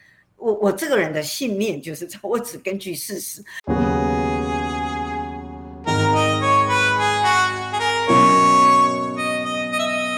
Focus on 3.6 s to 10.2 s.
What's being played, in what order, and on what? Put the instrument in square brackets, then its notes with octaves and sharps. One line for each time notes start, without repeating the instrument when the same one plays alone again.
[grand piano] D#2 C#3 F#3 B3 F#4 [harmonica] G#4
[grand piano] G#1 G#2 D#3 G#3 [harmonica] A#4
[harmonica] D#5
C#5
B4
G#4
F#4
G#4
A#4
[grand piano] B2 F#3 C#4 E4 A#4 [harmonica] C#5
[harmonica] D#5
D#5
D#5
E5
D#5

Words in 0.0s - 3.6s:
我我这个人的信念就是这，我只根据事实，